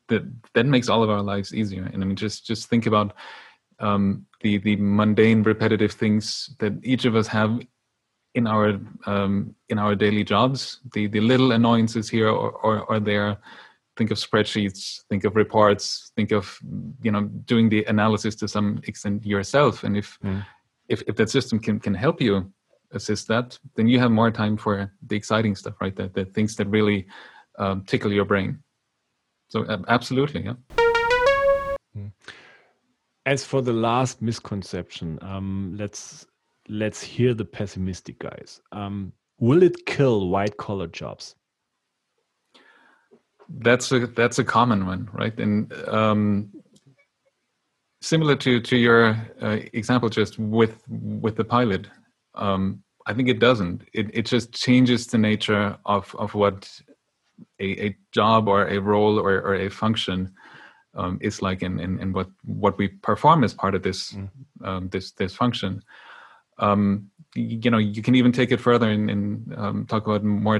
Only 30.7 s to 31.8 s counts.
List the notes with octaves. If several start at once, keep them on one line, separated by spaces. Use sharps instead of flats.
A#4
A#4
B4
C#5